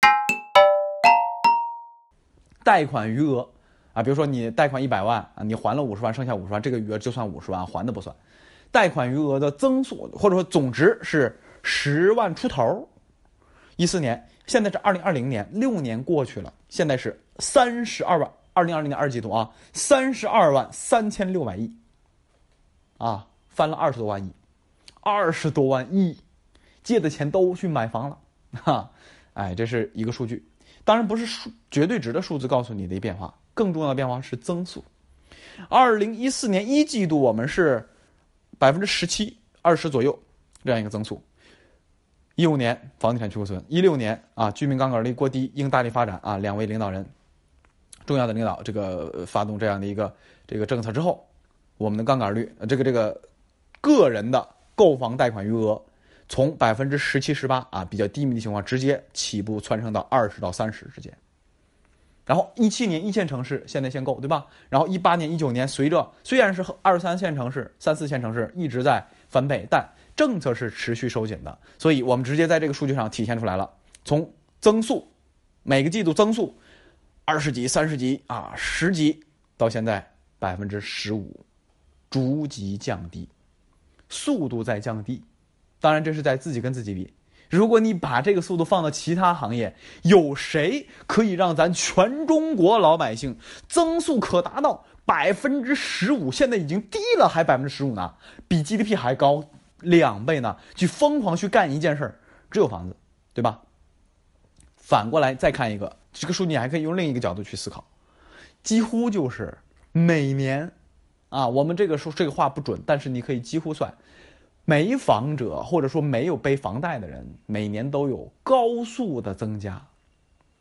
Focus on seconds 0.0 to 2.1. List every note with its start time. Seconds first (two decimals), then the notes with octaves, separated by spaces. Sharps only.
0.03 G#5 C6 E6 G6 A#6 C7
0.29 E7
0.55 D5 G5 B5 E6
1.04 F5 A5 A#5
1.44 A#5